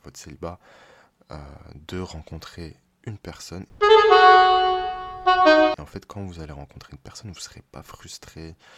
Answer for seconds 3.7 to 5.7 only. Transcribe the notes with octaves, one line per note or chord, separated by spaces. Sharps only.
G#4
A4
G#4
F#4
F#4
D#4